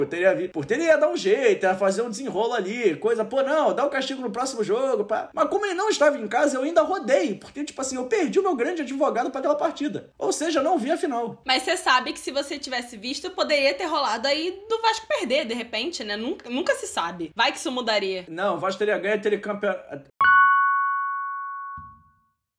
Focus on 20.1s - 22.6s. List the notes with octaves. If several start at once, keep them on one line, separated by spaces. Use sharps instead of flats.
C#6 F#6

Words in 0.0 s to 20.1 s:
Eu teria visto. Porque ele ia dar um jeito, ia fazer um desenrolo ali, coisa, pô, não, dá o castigo no próximo jogo, pá. Mas como ele não estava em casa, eu ainda rodei. Porque, tipo assim, eu perdi o meu grande advogado para aquela partida. Ou seja, não vi a final. Mas você sabe que se você tivesse visto, poderia ter rolado aí do Vasco perder, de repente, né? Nunca, nunca se sabe. Vai que isso mudaria. Não, o Vasco teria ganho aquele campeonato.